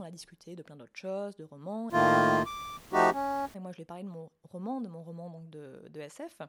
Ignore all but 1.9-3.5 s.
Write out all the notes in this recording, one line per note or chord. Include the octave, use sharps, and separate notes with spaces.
A2 D#3 A3 A#3 F4
D6
F3 A3 D#4 F#4 G4
C#4